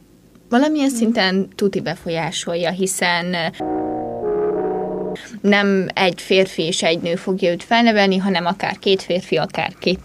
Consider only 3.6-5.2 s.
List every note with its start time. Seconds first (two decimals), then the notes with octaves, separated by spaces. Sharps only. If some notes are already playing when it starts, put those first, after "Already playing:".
Already playing: A#2 F3 D#4 F#4
4.21 F2 D#3 F#3 F4 G#4
4.53 D#4 F#4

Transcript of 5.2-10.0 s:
nem egy férfi és egy nő fogja őt felnevelni, hanem akár két férfi, akár két